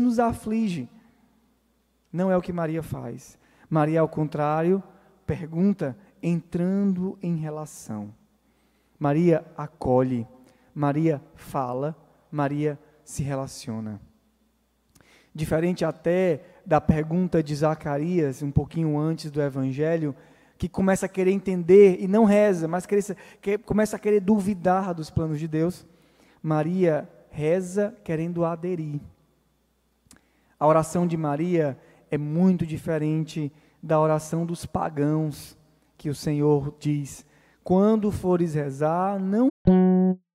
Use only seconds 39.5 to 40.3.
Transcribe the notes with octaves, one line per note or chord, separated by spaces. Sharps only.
F#3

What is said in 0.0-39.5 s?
nos aflige. Não é o que Maria faz. Maria, ao contrário, pergunta entrando em relação. Maria acolhe, Maria fala Maria se relaciona. Diferente até da pergunta de Zacarias, um pouquinho antes do Evangelho, que começa a querer entender e não reza, mas que, começa a querer duvidar dos planos de Deus. Maria reza querendo aderir. A oração de Maria é muito diferente da oração dos pagãos, que o Senhor diz: quando fores rezar, não